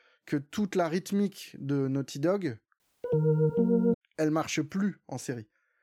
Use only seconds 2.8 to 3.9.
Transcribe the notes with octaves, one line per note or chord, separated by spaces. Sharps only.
B4
D#3 A#4
F#3 A#3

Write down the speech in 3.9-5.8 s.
elle marche plus en série.